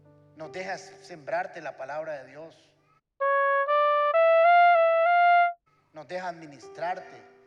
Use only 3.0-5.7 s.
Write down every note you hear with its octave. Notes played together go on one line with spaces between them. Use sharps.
C#5
D5
E5
F5
E5
F5